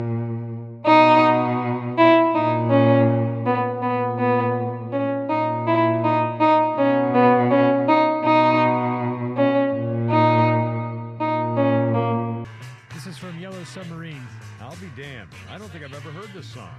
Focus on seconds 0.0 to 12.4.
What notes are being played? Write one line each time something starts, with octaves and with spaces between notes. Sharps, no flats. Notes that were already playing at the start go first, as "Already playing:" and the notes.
Already playing: A#2
B2 D#4
E4
A#2 D#4
C#4
B3
A#2 B3
B3
C#4
A#2 D#4
E4
D#4
D#4
B2 C#4
B3
C#4
D#4
B2 D#4
C#4
A#2
D#4
A#2 D#4
C#4
A#3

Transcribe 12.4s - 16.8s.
This is from Yellow Submarine. I'll be damned. I don't think I've ever heard this song.